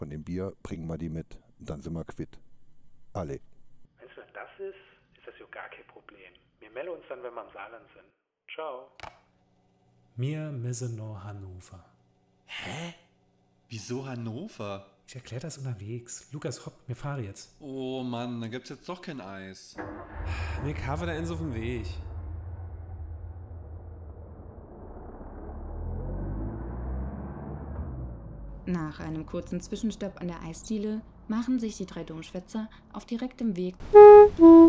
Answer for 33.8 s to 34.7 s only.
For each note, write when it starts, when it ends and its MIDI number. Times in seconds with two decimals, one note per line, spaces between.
33.95 34.23 68
34.41 34.65 64